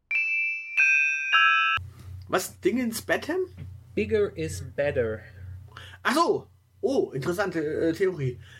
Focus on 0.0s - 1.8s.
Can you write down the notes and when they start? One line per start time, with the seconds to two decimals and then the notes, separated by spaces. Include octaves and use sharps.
0.11 D7 E7
0.77 G6 D#7 E7
1.32 E6 G6 G#6 F7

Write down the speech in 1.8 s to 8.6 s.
Was? Dingens Betham? Bigger is better. Ach so. Oh, interessante äh, Theorie.